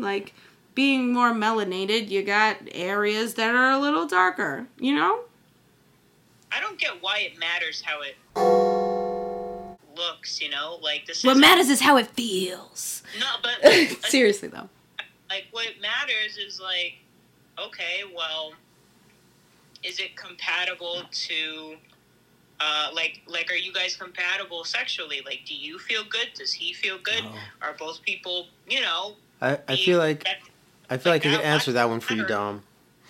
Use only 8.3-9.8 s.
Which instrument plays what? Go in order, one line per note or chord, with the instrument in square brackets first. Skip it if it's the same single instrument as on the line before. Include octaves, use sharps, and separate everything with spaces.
[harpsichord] F3 G3 F#4 [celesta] G#4 B4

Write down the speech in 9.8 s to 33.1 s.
looks. You know, like this. What matters is how it feels. No, but like, Seriously though. like what matters is like, okay, well, is it compatible to? Uh, like, like, are you guys compatible sexually? Like, do you feel good? Does he feel good? Oh. Are both people, you know? I, I feel like that I feel like I Like, could I- answer that one for you, Dom.